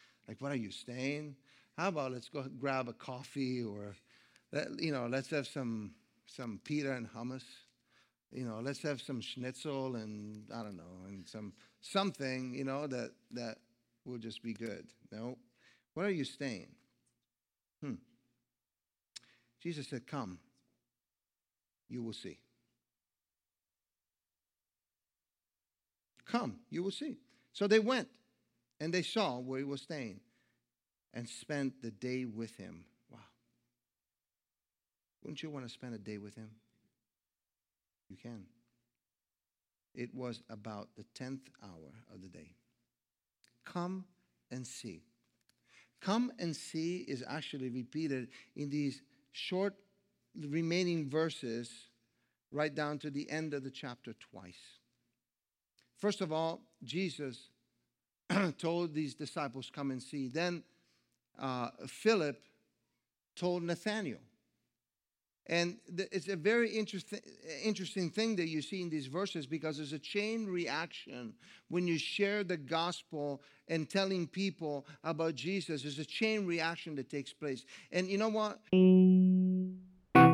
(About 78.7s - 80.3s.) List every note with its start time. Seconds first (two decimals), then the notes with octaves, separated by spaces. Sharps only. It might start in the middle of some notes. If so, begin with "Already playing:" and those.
78.73 F#3
80.15 C3 E3 F#5 C#6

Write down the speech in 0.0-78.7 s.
Like, what are you staying? How about let's go grab a coffee or, you know, let's have some, some pita and hummus you know, let's have some schnitzel and I don't know, and some something, you know, that that will just be good. No. Where are you staying? Hmm. Jesus said, Come, you will see. Come, you will see. So they went and they saw where he was staying and spent the day with him. Wow. Wouldn't you want to spend a day with him? You can. It was about the 10th hour of the day. Come and see. Come and see is actually repeated in these short remaining verses right down to the end of the chapter twice. First of all, Jesus told these disciples, Come and see. Then uh, Philip told Nathanael, And it's a very interesting, interesting thing that you see in these verses because there's a chain reaction when you share the gospel and telling people about Jesus. There's a chain reaction that takes place. And you know what?